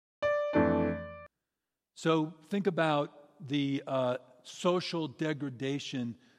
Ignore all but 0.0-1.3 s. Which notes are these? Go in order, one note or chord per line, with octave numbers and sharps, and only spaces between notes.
D5
F2 E3 A3 D4 D5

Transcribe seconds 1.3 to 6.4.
So think about the uh, social degradation